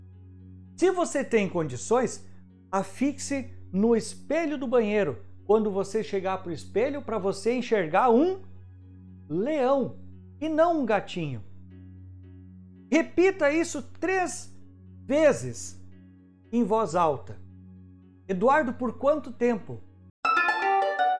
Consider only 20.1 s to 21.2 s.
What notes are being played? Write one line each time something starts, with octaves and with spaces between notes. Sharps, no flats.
E6
F4
A5
G4
D5
F#5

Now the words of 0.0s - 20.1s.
Se você tem condições, afixe no espelho do banheiro quando você chegar para o espelho para você enxergar um leão e não um gatinho. Repita isso três vezes em voz alta. Eduardo, por quanto tempo?